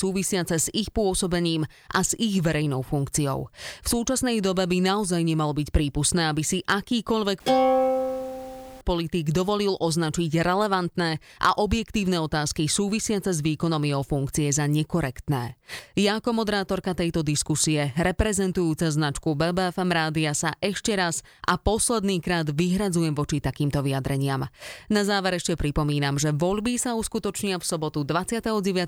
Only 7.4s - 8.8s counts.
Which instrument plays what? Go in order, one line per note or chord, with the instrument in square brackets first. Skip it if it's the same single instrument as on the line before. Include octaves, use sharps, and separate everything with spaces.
[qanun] C4 C#5